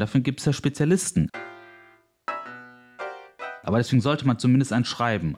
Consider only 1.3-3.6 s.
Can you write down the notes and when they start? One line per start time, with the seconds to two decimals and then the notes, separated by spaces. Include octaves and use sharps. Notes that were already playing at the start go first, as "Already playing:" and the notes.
1.34 A2 F4 G4 F#6
2.28 E5 G#5 A#5 B5 C#6 E6
2.45 B2
2.99 F#4 G4 A#4 C5 D5 F5
3.39 B4 D#5 E5 F#5 G5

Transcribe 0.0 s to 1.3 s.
Dafür gibt es ja Spezialisten.